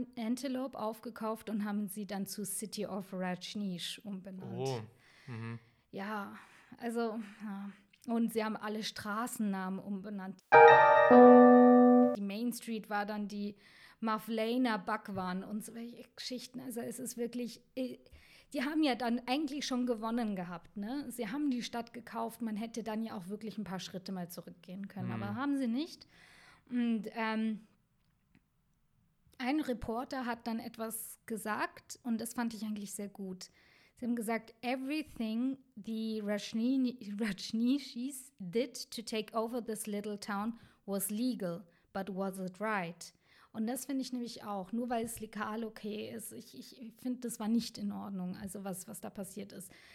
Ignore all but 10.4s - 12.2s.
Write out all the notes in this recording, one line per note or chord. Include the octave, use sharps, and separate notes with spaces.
A#4 D#5 G5 G#5
D5 D#5 A5 A#6
B3 D5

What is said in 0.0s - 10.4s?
Antelope aufgekauft und haben sie dann zu City of Rajneesh umbenannt. Oh. Mhm. Ja, also, ja. und sie haben alle Straßennamen umbenannt.